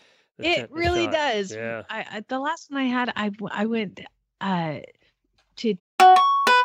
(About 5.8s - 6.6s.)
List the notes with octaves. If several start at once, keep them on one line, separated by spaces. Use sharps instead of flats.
F#4
C#6
B4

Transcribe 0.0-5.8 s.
The it really shot. does. Yeah. I, I the last one I had, I I went uh to